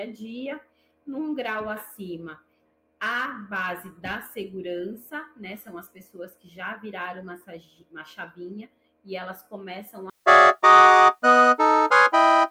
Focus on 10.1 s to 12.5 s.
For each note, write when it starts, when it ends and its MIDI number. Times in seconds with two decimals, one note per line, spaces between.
10.27 10.50 66
10.27 10.50 68
10.27 10.50 73
10.27 10.50 74
10.27 10.50 76
10.27 10.50 77
10.63 11.08 66
10.63 11.08 68
10.63 11.08 75
10.63 11.08 78
10.63 11.08 82
10.63 11.08 86
11.24 11.52 59
11.24 11.52 75
11.24 11.52 90
11.59 11.86 63
11.59 11.86 69
11.91 12.06 71
11.91 12.06 73
11.91 12.06 80
11.91 12.06 84
11.91 12.06 87
11.91 12.06 89
12.13 12.43 64
12.13 12.43 75
12.13 12.43 79
12.13 12.43 83